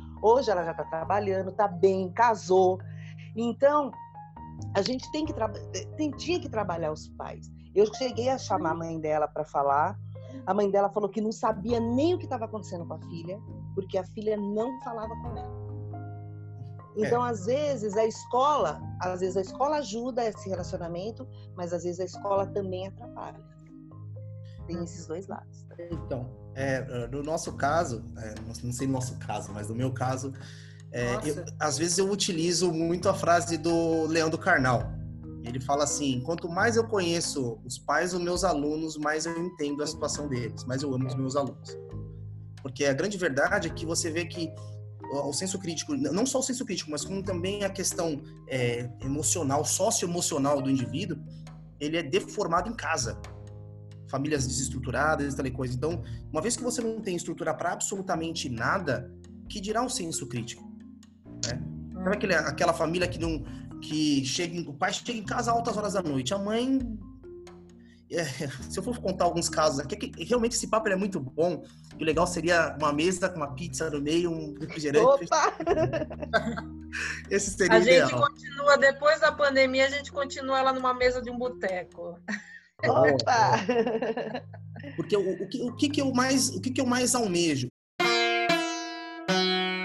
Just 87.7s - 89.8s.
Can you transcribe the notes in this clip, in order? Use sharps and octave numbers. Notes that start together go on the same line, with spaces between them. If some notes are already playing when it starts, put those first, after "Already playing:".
A#3 F4
E4
F#3